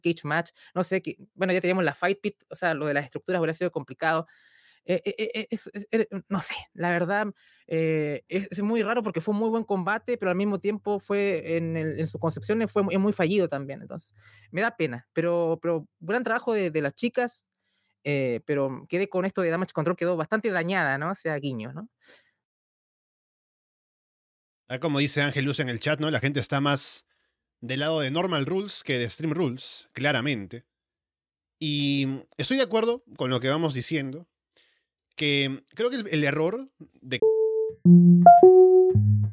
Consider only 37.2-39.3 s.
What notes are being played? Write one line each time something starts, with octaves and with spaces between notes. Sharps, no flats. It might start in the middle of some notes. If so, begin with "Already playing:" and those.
A4
F3
F5
F#4
G#2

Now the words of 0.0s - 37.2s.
Cage match, no sé, que, bueno, ya teníamos la Fight Pit, o sea, lo de las estructuras hubiera sido complicado. Eh, eh, eh, no sé, la verdad es, muy raro porque fue un muy buen combate, pero al mismo tiempo fue en, en su concepción fue muy, fallido también. Entonces, me da pena, pero, pero trabajo de, de las chicas, pero quedé con esto de Damage Control, quedó bastante dañada, ¿no? O sea, guiño, ¿no? Ah, como dice Ángel Luz en el chat, ¿no? La gente está más del lado de Normal Rules que de Stream Rules, claramente. Y estoy de acuerdo con lo que vamos diciendo, que creo que el, error de